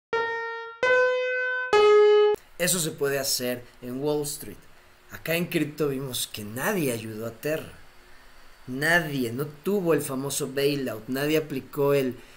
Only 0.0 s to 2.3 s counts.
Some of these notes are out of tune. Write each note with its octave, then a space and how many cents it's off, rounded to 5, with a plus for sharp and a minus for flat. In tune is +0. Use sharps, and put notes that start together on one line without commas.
A#4 -30
B4 +35
G#4 +15